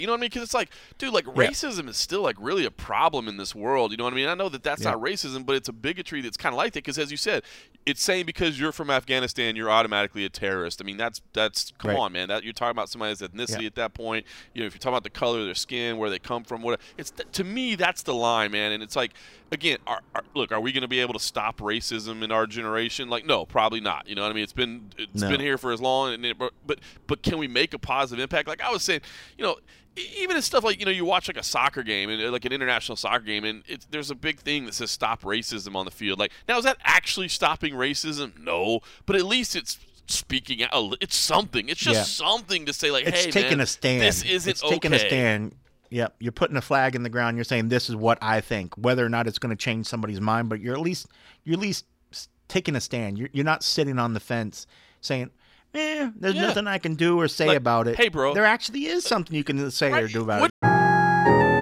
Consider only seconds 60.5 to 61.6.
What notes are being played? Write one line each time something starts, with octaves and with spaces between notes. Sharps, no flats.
C2 C3 F3 G#5
E1 E2 B2 G#3 C#4 A#5
A5